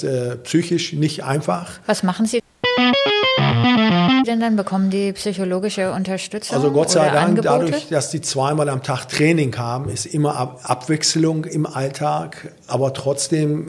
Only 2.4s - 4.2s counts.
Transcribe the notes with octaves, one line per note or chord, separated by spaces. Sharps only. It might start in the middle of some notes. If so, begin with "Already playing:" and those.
B4
B3
C#5
G#4
C5
C#2
A#2
B3
A3
F3
C4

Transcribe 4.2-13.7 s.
denn dann? Bekommen die psychologische Unterstützung? Also Gott sei Dank, Angebote? dadurch, dass die zweimal am Tag Training haben, ist immer Ab Abwechslung im Alltag, aber trotzdem